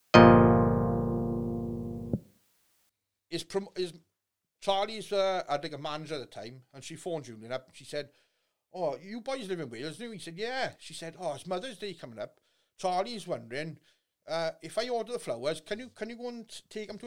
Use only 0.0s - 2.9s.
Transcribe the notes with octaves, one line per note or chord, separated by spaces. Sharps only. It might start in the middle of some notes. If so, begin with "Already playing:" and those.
G1 A#2 F3 D#5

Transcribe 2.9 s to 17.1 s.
his prom- his Charlie's uh, had like a manager at the time, and she phoned Julian up. She said, "Oh, you boys live in Wales, do you?" He said, "Yeah." She said, "Oh, it's Mother's Day coming up. Charlie's wondering uh, if I order the flowers, can you can you go and take them to